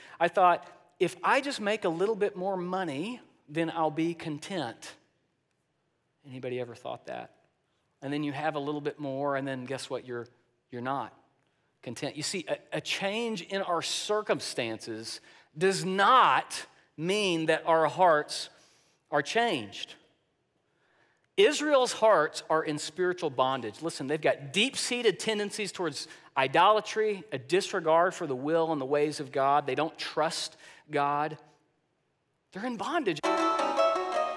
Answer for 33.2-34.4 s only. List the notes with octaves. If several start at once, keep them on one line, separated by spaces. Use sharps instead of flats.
G3 E4 F#4 A4
E4 F#4 A4
G3 B3 C#4 D#4
C#5 E5
F#4
A#3 D5 D#5